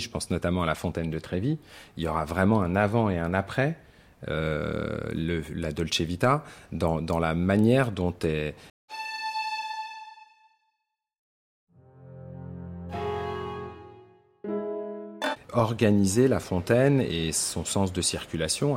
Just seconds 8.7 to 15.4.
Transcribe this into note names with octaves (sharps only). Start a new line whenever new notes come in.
A5
F2 C3
A2 F#4 G#4 F5
G#3 E4
C4 D4 A5